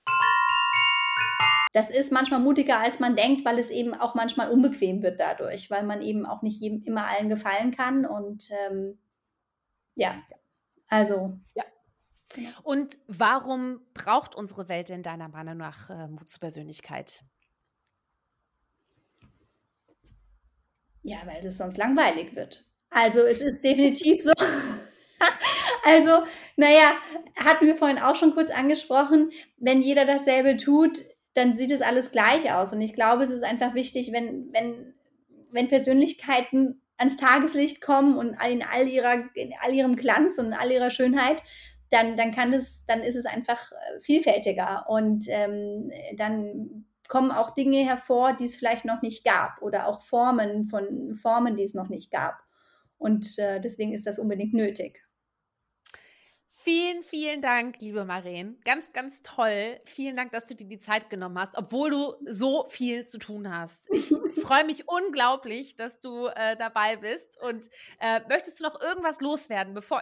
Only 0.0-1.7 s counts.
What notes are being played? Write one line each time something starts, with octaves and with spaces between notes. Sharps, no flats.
C6 F6 E7
B5 C#6 A6 A#6
F7
C#7 F7
F#6 A6 D#7
A5 D6 E6 A#6 C7 F7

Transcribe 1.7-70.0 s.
das ist manchmal mutiger, als man denkt, weil es eben auch manchmal unbequem wird dadurch, weil man eben auch nicht jedem immer allen gefallen kann. Und ähm, ja, also. Ja. Und warum braucht unsere Welt denn deiner Meinung nach äh, Mut zur Persönlichkeit? Ja, weil es sonst langweilig wird. Also es ist definitiv so. also, naja, hatten wir vorhin auch schon kurz angesprochen, wenn jeder dasselbe tut, dann sieht es alles gleich aus. Und ich glaube, es ist einfach wichtig, wenn, wenn, wenn Persönlichkeiten ans Tageslicht kommen und in all ihrer, in all ihrem Glanz und in all ihrer Schönheit, dann, dann kann es, dann ist es einfach äh, vielfältiger und ähm, dann kommen auch Dinge hervor, die es vielleicht noch nicht gab oder auch Formen von Formen, die es noch nicht gab. Und äh, deswegen ist das unbedingt nötig. Vielen, vielen Dank, liebe Maren. Ganz, ganz toll. Vielen Dank, dass du dir die Zeit genommen hast, obwohl du so viel zu tun hast. Ich freue mich unglaublich, dass du äh, dabei bist. Und äh, möchtest du noch irgendwas loswerden, bevor